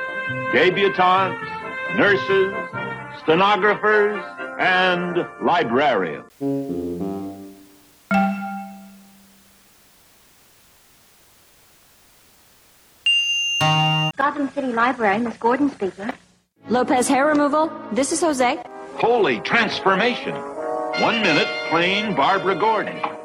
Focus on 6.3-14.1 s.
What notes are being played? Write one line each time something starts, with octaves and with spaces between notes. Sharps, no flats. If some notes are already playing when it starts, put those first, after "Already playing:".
C#3
F2
G2
G3 G5
F7
D#3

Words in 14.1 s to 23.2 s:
Gotham City Library, Miss Gordon speaking. Lopez hair removal. This is Jose. Holy transformation. One minute, plain Barbara Gordon,